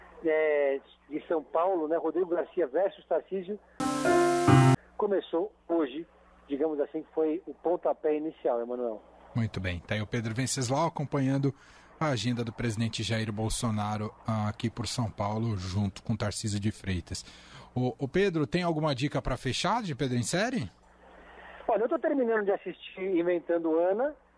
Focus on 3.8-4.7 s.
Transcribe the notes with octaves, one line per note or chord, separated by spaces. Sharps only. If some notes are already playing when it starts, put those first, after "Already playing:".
Already playing: D3 C4
F4
C3